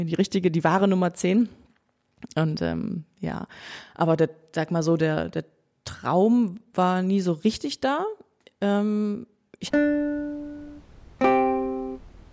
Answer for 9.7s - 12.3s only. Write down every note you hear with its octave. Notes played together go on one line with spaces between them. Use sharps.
D4
C4 G4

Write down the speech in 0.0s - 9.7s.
die richtige, die wahre Nummer zehn. Und ähm, ja, aber der, sag mal so, der, der Traum war nie so richtig da. Ähm, ich